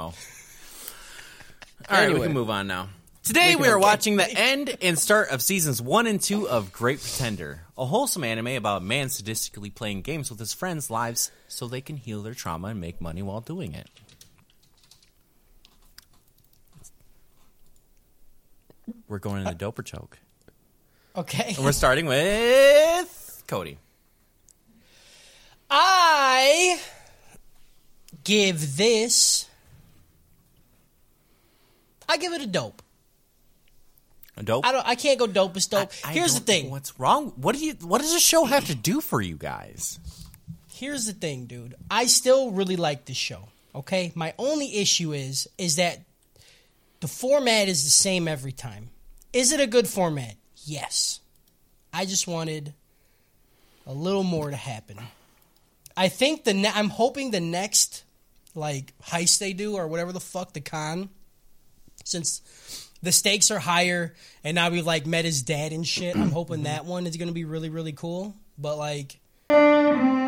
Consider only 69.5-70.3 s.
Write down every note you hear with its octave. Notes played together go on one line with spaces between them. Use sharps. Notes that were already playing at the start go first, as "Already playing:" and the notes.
Already playing: D4
C4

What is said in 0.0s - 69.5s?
All right, we can move on now. Today we are watching the end and start of seasons one and two of Great Pretender, a wholesome anime about a man sadistically playing games with his friends' lives so they can heal their trauma and make money while doing it. We're going in the doper choke. Okay. And we're starting with Cody. I give this. I give it a dope. A dope. I don't. I can't go dope as dope. I Here's the thing. What's wrong? What do you? What does the show have to do for you guys? Here's the thing, dude. I still really like this show. Okay, my only issue is is that the format is the same every time. Is it a good format? Yes. I just wanted a little more to happen. I think the ne- I'm hoping the next like heist they do or whatever the fuck the con, since the stakes are higher and now we've like met his dad and shit. I'm hoping that one is gonna be really really cool. But like